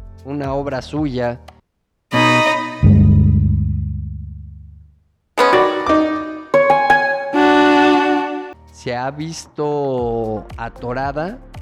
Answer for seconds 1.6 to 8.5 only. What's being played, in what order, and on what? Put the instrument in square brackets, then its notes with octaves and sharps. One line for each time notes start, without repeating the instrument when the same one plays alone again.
[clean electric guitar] B2 [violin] D#4 D#5 [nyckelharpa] B5
[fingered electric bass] D2 G2 G#3
[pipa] G#3 B3 C#4
[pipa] D#3 [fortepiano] F#4 D5
[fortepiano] D#4 D6
[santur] C#5
G#5
G#5
[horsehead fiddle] D4 F#4